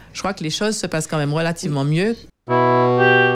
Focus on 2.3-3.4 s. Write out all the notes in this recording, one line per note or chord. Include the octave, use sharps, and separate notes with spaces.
B2 E4
G4